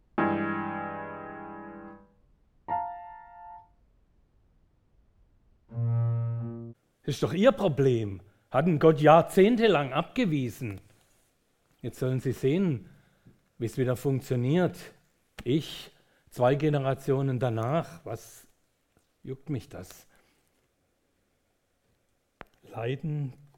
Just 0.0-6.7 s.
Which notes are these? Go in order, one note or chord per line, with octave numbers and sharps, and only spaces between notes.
G2 E3 G#3
F5 A5 A#5
A#2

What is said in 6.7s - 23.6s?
Das ist doch ihr Problem. Hatten Gott jahrzehntelang abgewiesen. Jetzt sollen sie sehen, wie es wieder funktioniert. Ich, zwei Generationen danach, was juckt mich das? Leiden,